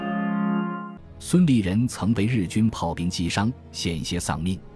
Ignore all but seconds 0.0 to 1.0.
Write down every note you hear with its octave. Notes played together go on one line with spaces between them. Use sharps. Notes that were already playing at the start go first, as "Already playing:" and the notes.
Already playing: F3 G#3 C#4 F4